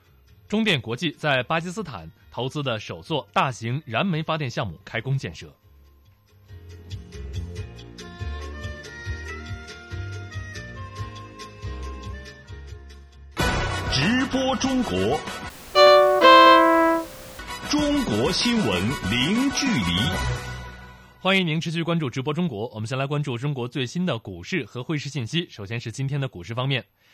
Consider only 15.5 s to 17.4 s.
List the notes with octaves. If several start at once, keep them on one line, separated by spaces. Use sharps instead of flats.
F#4 D5
E4 C5